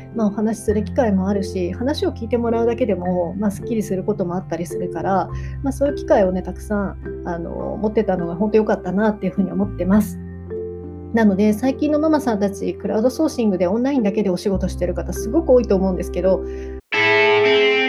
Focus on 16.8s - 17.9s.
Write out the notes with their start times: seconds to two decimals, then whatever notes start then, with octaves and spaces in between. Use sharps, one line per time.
16.94 E4 G#4 A4
17.45 C4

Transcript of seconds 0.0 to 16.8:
まあ、お話しする機会もあるし話を聞いてもらうだけでも、まあ、すっきりすることもあったりするから、まあ、そういう機会をねたくさんあの持ってたのが本当良かったなっていうふうに思ってます。なので最近のママさんたちクラウドソーシングでオンラインだけでお仕事してる方すごく多いと思うんですけど